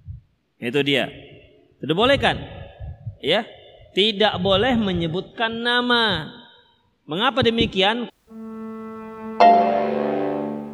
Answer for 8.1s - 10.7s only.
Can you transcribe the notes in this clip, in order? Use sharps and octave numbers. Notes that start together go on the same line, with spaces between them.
A3
D2 G2 D#5 F5 A5